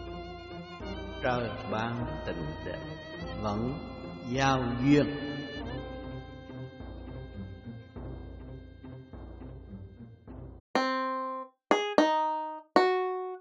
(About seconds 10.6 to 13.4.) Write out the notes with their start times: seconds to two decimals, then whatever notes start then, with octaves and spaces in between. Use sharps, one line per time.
10.75 C4
11.71 G#4
11.98 D#4
12.76 F#4